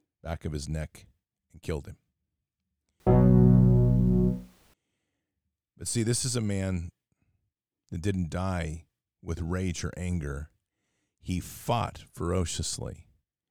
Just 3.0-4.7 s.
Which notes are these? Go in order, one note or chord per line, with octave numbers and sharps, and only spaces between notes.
G1 B2 F#3